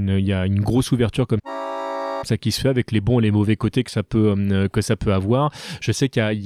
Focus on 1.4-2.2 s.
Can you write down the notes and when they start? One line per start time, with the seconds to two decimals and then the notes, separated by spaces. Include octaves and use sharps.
1.45 C#4 E4 G4 A#5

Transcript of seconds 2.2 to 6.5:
ça qui se fait avec les bons et les mauvais côtés que ça peut que ça peut avoir je sais qu'il y,